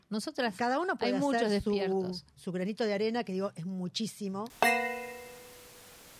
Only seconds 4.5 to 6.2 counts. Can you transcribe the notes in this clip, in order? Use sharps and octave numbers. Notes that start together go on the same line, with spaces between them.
A#3 B4 F#5 A#6 C7 E7